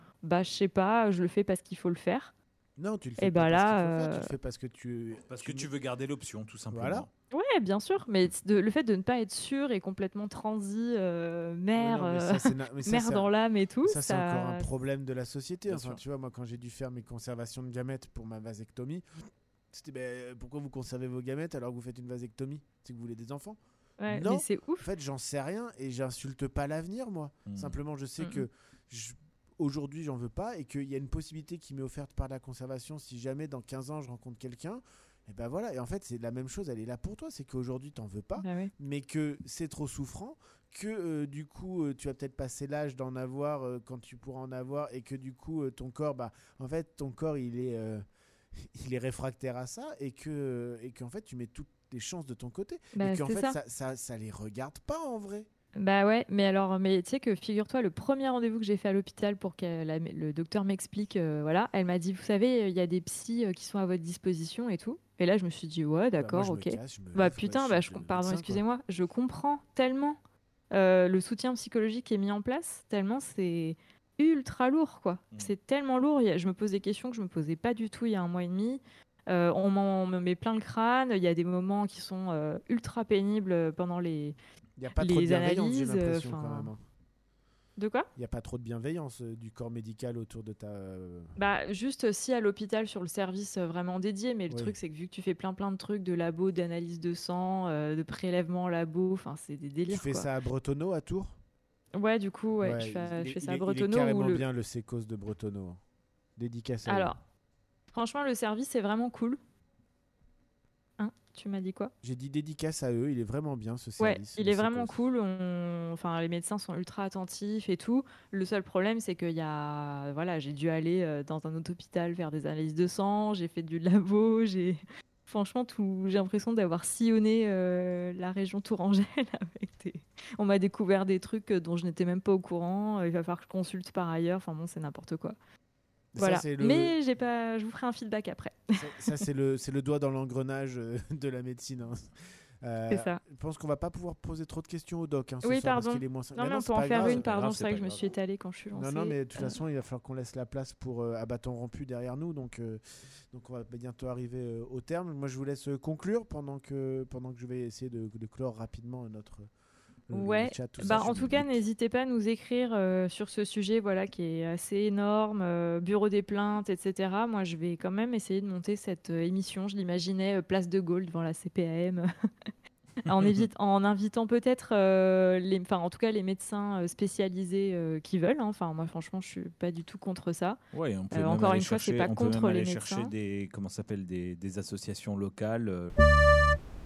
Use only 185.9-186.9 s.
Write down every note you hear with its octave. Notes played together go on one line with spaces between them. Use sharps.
D2 D5